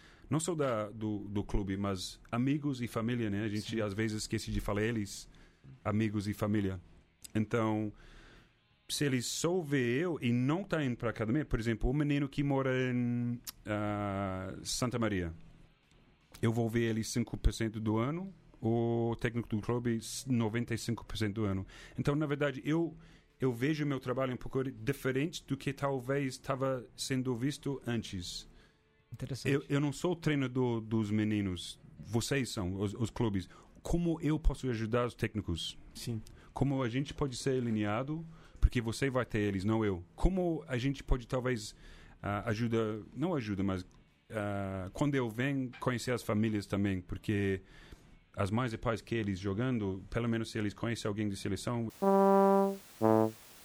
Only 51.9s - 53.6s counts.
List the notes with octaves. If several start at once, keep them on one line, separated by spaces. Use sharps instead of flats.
G3
A2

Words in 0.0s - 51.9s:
não só da, do, do clube, mas amigos e família, né? A gente Sim. às vezes esquece de falar eles, amigos e família. Então, se ele só vê eu e não está indo para a academia, por exemplo, o menino que mora em uh, Santa Maria, eu vou ver ele 5% do ano, o técnico do clube 95% do ano. Então, na verdade, eu eu vejo meu trabalho um pouco diferente do que talvez estava sendo visto antes. Interessante. Eu, eu não sou o treinador dos meninos, vocês são os, os clubes. Como eu posso ajudar os técnicos? Sim. Como a gente pode ser alinhado porque você vai ter eles, não eu. Como a gente pode talvez uh, ajuda, não ajuda, mas uh, quando eu venho conhecer as famílias também, porque as mães e pais que eles jogando, pelo menos se eles conhecem alguém de seleção,